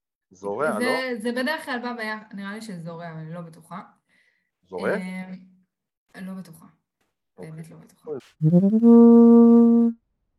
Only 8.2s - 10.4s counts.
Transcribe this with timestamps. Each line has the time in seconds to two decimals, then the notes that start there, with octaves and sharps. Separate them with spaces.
8.41 D#3
8.51 F3
8.61 G3
8.71 A3
8.81 A#3